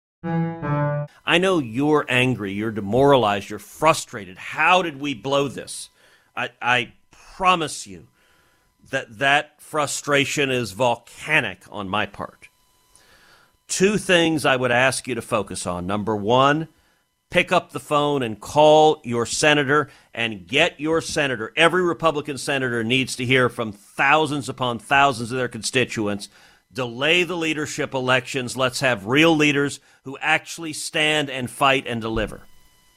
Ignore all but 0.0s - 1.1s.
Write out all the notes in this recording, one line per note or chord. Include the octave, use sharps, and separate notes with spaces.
E3
D3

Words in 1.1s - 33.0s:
I know you're angry, you're demoralized, you're frustrated. How did we blow this? I, I promise you that that frustration is volcanic on my part. Two things I would ask you to focus on. Number one, pick up the phone and call your senator and get your senator. Every Republican senator needs to hear from thousands upon thousands of their constituents. Delay the leadership elections. Let's have real leaders who actually stand and fight and deliver.